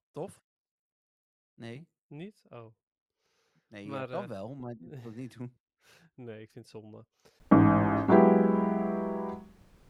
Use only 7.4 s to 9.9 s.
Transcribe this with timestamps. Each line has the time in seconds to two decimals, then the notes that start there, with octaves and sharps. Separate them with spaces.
7.51 A1 G#2
8.08 F#3 G#3 B3 E4 G4